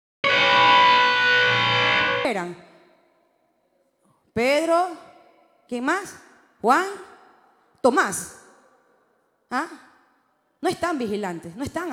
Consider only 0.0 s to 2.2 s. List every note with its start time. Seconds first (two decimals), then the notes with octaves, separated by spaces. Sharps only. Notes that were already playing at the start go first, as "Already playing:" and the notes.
0.25 B4 C#5